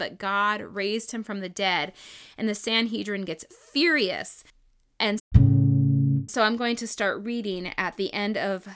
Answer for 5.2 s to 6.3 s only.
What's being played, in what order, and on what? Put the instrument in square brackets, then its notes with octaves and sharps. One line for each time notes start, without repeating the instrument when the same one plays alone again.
[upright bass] A2 C#3